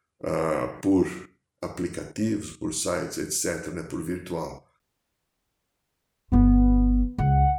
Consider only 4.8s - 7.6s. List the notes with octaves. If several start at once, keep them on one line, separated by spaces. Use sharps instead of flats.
G1 F3 B3
C#2 F#5